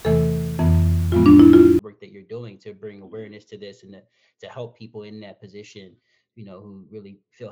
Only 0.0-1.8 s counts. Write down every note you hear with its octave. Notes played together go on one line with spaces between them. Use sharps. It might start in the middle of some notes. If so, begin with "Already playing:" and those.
E2 C3 E3 A3 A4
F2 E3 B3
A2 F3 G#3 B3 F4
D4
E4
F4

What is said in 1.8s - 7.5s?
work that you're doing to bring awareness to this and to, to help people in that position, you know, who really feel